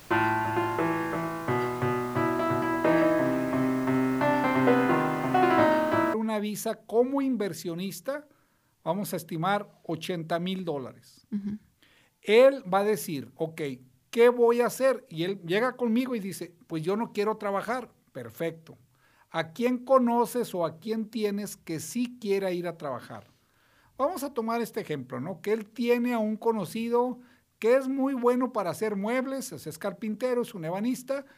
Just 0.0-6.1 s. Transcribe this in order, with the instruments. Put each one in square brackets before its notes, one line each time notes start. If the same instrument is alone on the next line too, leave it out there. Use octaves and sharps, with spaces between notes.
[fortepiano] A2 F4
A2
F4
E3
E3
B2
B2
B2 E4
E4
B2
E4
E3 D#4
E4
D#4
C3
C3
C3
C3 D4
C4
C3
B3
D#3 F4
C3
F#4
F4
E4
A#2 D#4
A#2 E4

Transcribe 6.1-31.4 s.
una visa como inversionista, vamos a estimar 80 mil dólares. Él va a decir, ok, ¿qué voy a hacer? Y él llega conmigo y dice, pues yo no quiero trabajar. Perfecto. ¿A quién conoces o a quién tienes que sí quiera ir a trabajar? Vamos a tomar este ejemplo, ¿no? Que él tiene a un conocido que es muy bueno para hacer muebles, es carpintero, es un ebanista